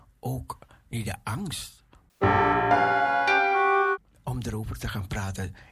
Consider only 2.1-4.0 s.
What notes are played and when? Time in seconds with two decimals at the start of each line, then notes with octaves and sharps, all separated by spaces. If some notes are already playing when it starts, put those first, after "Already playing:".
2.21 A#1 G3 G4 A4
2.71 C#4 B4 F5
3.27 G4
3.54 F#4